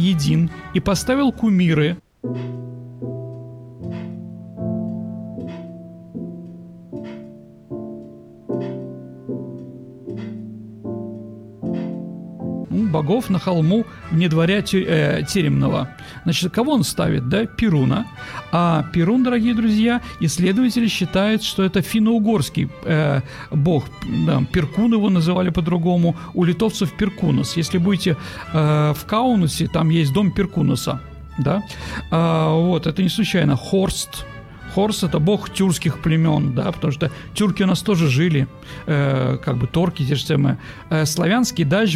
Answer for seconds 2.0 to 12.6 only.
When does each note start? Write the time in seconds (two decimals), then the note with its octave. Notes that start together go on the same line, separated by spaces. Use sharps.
2.23 B2 B3 E4 G4
3.01 B2 B3 E4 G4
3.80 A2 F3 A3
4.57 A2 F3 A3
5.35 F3 B3 E4
6.14 F3 B3 E4
6.92 D3 A3 D4 F4
7.70 D3 A3 D4 F4
8.49 C3 G3 B3 D4 F4
9.27 C3 G3 B3 D4 F4
10.05 A2 G3 D4 F4
10.84 A2 G3 D4 F4
11.62 D3 F3 A3 C4
12.40 D3 F3 A3 C4